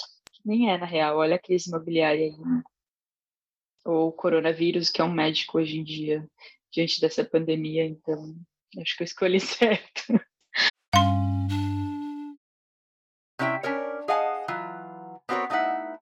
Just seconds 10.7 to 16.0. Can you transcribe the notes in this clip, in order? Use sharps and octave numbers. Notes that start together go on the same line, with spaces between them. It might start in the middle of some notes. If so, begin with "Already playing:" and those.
G2 C#4 F5 C6
D4
C3 C#4 E4 E5 G5
C#4 D4 A#4 C#5
G#4 D#5 F5 F#5 G#5 A5
E3 F#3 F4
B3 C4 F#4 A#4 C#5
A3 D#4 E4 E5 F#5